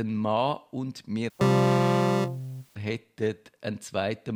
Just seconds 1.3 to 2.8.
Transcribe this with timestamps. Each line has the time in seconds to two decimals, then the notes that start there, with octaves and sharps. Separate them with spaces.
1.41 C3 F3 G3 D5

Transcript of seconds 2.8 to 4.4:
hätten einen zweiten